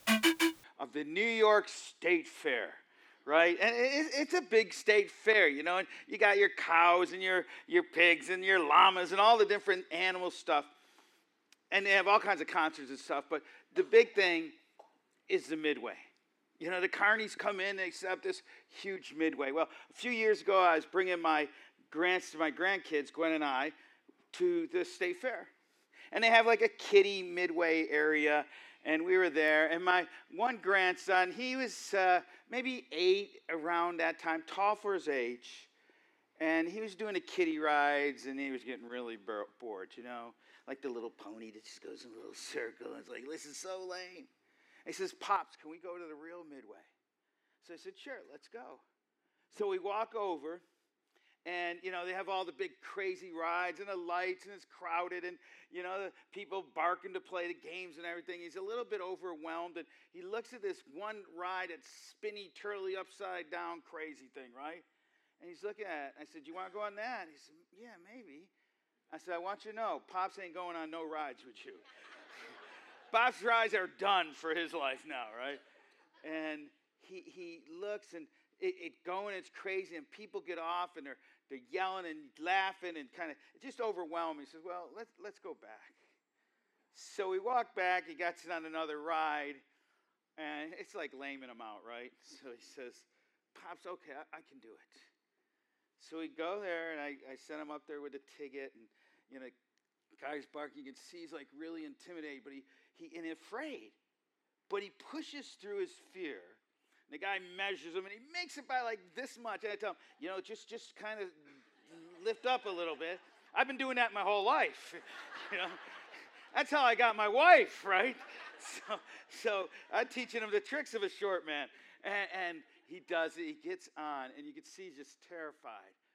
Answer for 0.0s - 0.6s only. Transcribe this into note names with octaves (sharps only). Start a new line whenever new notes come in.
A3
E4
E4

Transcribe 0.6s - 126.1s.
of the New York State Fair right? And it's a big state fair, you know, and you got your cows and your, your pigs and your llamas and all the different animal stuff and they have all kinds of concerts and stuff. But the big thing is the midway. You know, the carnies come in, they set up this huge midway. Well, a few years ago, I was bringing my grants, to my grandkids, Gwen and I, to the state fair, and they have like a kiddie midway area. And we were there, and my one grandson, he was uh, maybe eight around that time, tall for his age and he was doing the kiddie rides and he was getting really bored, you know, like the little pony that just goes in a little circle. It's like, this is so lame. And he says, Pops, can we go to the real Midway? So I said, Sure, let's go. So we walk over, and you know they have all the big crazy rides and the lights and it's crowded and you know the people barking to play the games and everything he's a little bit overwhelmed and he looks at this one ride at spinny turly upside down crazy thing right and he's looking at it i said you want to go on that he said yeah maybe i said i want you to know pops ain't going on no rides with you Pops' rides are done for his life now, right? And he, he looks and it, it going, it's crazy, and people get off and they're, they're yelling and laughing and kind of just overwhelming. He says, Well, let's, let's go back. So we walk back, he gets on another ride, and it's like laming him out, right? So he says, Pops, okay, I, I can do it. So we go there, and I, I sent him up there with a ticket, and you know, guy's barking. You can see he's like really intimidated, but he, he and afraid. But he pushes through his fear. And the guy measures him and he makes it by like this much. And I tell him, you know, just just kind of lift up a little bit. I've been doing that my whole life. you know. That's how I got my wife, right? So, so I'm teaching him the tricks of a short man. And, and he does it. He gets on, and you can see he's just terrified.